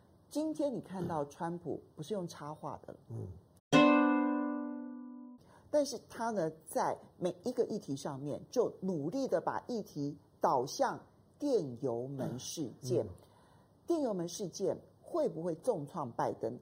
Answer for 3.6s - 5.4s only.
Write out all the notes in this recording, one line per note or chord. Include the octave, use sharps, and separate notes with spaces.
B3 D4 C5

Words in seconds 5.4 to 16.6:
但是他呢，在每一个议题上面就努力的把议题导向。电油门事件，电油门事件会不会重创拜登？